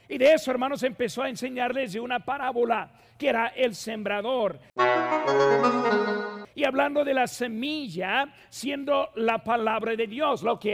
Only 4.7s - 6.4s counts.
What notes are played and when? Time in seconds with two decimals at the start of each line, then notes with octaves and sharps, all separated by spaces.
4.78 B2 F#4
4.95 E4
5.11 D#4
5.26 C#3 C#4
5.39 C#4
5.50 A#3
5.63 B3
5.84 A#3
5.89 G#3
6.06 G#3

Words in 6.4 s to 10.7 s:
Y hablando de la semilla, siendo la palabra de Dios, lo que